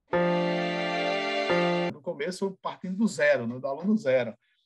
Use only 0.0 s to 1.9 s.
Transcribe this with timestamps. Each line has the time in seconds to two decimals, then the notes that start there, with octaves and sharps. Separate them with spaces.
0.13 F3 A3 D4 G4 D5 F5
1.49 F3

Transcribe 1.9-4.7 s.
do começo partindo do zero, né? do aluno zero.